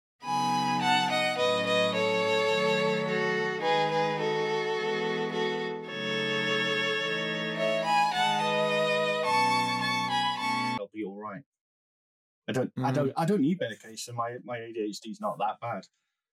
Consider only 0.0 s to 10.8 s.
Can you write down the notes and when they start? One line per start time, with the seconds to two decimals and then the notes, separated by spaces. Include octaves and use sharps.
0.25 C#3 F#3 B3 D#4 G#5 B5
0.81 F#5 A5
1.10 D#5 F#5
1.37 A2 F#3 C#4 B4 D#5
1.65 B4 D#5
1.95 A4 C#5
2.50 D#3 F#3 A3
3.07 F#4 A4
3.63 D#3 G#3 D#4 G#4 B4
3.91 G#4 B4
4.19 F#4 A4
4.76 E3 G#3 B3
5.32 F#4 A4
5.87 C#3 F#3 A3 D#4 A4 C#5
7.01 E3 A3 D#4
7.57 C#5 E5
7.85 G#5 B5
8.13 D#3 G#3 D#4 F#5 A5
8.41 B4 D#5
9.26 B2 F#3 C#4 A5 C#6
9.81 A5 C#6
10.10 G#5 B5
10.37 B2 A3 C#4 A5 C#6